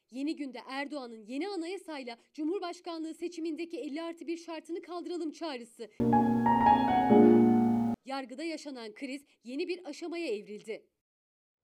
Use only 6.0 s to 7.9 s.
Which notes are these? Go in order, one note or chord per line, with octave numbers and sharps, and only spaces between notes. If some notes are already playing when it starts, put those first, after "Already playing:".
Already playing: B2 A#3 D4
G#5
A#5
A#5
G#5
F#5
A#2 G#3 D4